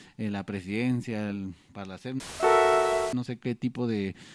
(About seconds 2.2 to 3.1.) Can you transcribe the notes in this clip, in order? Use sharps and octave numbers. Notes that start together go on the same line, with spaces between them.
F#4 A4 A#4 E5